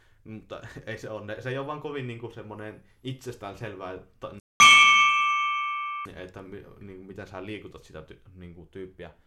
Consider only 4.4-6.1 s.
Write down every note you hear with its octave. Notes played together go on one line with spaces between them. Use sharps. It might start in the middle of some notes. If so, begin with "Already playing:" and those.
D6 C#7 D7 E7 G7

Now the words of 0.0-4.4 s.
Mutta ei se, ole, se ei ole vaan kovin niin kuin semmoinen itsestään selvää, että,